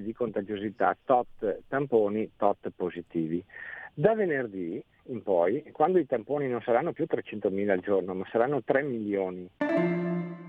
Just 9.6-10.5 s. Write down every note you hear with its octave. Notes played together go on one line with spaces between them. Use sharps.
D4
E4
F3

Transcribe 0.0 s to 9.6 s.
di contagiosità tot tamponi, tot positivi. Da venerdì in poi, quando i tamponi non saranno più 300.000 al giorno, ma saranno 3 milioni